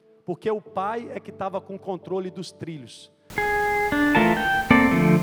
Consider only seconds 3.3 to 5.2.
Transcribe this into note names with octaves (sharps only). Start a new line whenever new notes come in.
G#4
D4
E3 A3 F4 A#4 A5
G5
A#3 C4 A4 D5
D3 F3 A3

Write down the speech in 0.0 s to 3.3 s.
porque o pai é que estava com controle dos trilhos,